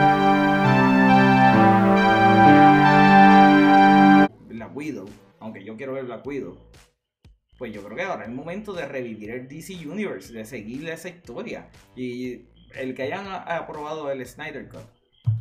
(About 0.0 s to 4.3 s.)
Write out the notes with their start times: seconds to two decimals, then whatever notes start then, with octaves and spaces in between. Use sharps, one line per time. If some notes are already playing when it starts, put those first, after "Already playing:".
Already playing: D3 G3 G5
0.19 G5
0.64 C3 G3 A5
1.08 G5
1.52 A2 G3
1.96 G5
2.41 D3 G3
2.84 A5
3.29 D3 G3 G5
3.73 G5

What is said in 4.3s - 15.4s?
Black Widow. Aunque yo quiero ver Black Widow. Pues yo creo que ahora es el momento de revivir el DC Universe, de seguir esa historia. Y el que hayan aprobado el Snyder Cut,